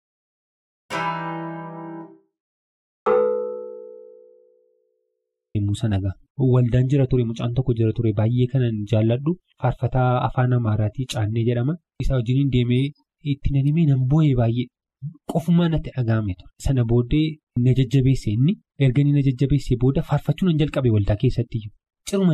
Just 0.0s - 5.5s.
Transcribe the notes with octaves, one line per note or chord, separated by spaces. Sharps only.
E3 G3 D#4
F#4 A4 B4 A5 E6